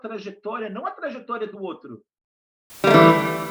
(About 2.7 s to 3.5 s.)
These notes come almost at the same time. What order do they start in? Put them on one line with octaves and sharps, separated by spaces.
G3 A#3 A3 E3